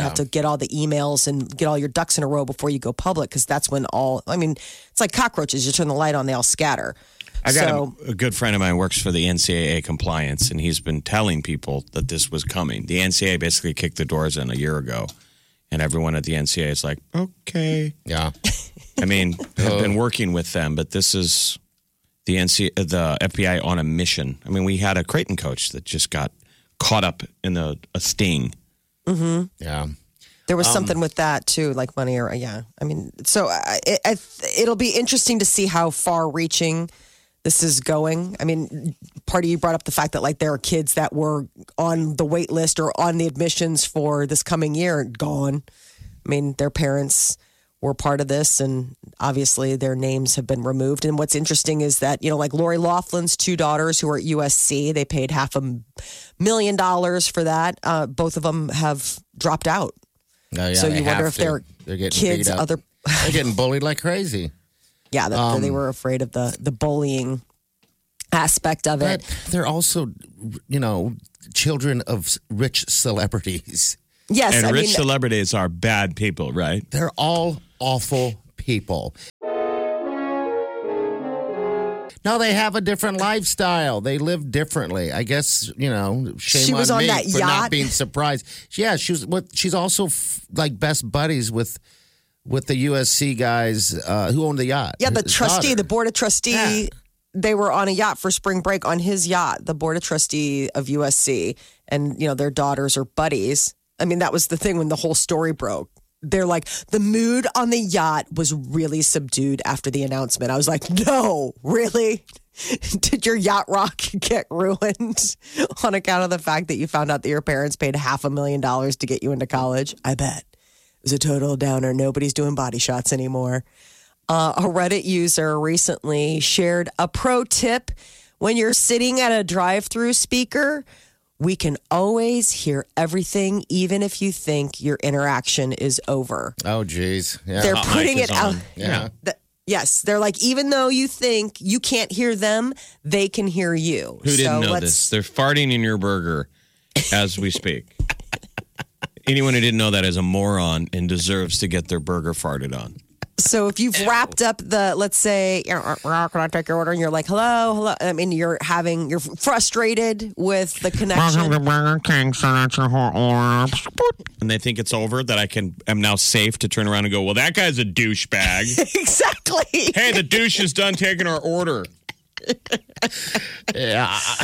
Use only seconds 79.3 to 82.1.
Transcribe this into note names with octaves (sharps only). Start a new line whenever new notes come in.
B3 F4 G#4 A4 D#5
C#4 F4
A#4
A#2 C#3 A3 D#4 G#4
D3 C4
C3 F3 F#3 G#4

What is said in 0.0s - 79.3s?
have to get all the emails and get all your ducks in a row before you go public because that's when all, I mean, it's like cockroaches. You turn the light on, they all scatter. I got so, a, a good friend of mine works for the NCAA compliance, and he's been telling people that this was coming. The NCAA basically kicked the doors in a year ago, and everyone at the NCA is like, "Okay." Yeah. I mean, I've been working with them, but this is the NCA, the FBI on a mission. I mean, we had a Creighton coach that just got caught up in a, a sting. Yeah. There Um, was something with that too, like money or yeah. I mean, so I, I, it'll be interesting to see how far-reaching this is going. I mean, part of you brought up the fact that like there are kids that were on the wait list or on the admissions for this coming year gone. I mean, their parents were part of this, and obviously their names have been removed. And what's interesting is that you know, like Lori Loughlin's two daughters who are at USC, they paid half a million dollars for that. Uh, both of them have dropped out. Oh, yeah, So you wonder if to. they're they're getting kids, beat up. other- they're getting bullied like crazy. Yeah, that Um, they were afraid of the the bullying aspect of But it. they're also, you know, children of rich celebrities. Yes, and I rich mean, celebrities are bad people, right? They're all awful people.